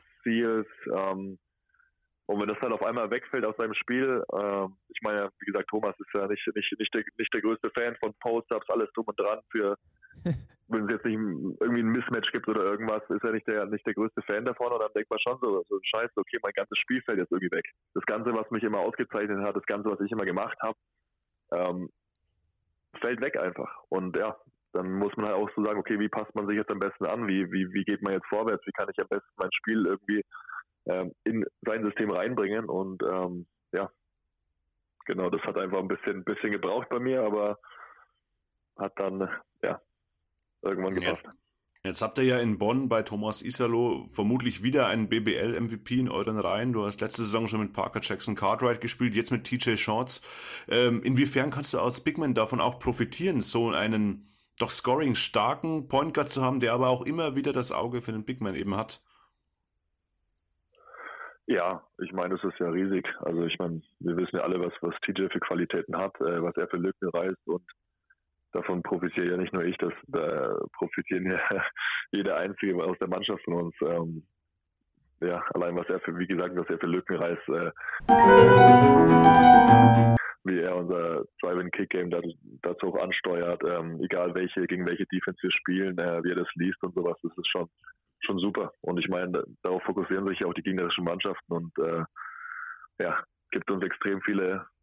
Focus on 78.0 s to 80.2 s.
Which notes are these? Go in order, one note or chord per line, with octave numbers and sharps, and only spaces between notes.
A#3 G5
A#5
G3 B4
B2 A#4
B4
B2
F#5
B3
C#3
E3
B3
B3 G5
G5
B3 F#5
A#3 G5
A#2 G5
A#2
A#2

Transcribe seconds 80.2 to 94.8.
wie er unser Drive-and-Kick-Game dazu auch ansteuert, ähm, egal welche, gegen welche Defense wir spielen, äh, wie er das liest und sowas, das ist schon, schon super. Und ich meine, darauf fokussieren sich ja auch die gegnerischen Mannschaften und äh, ja, gibt uns extrem viele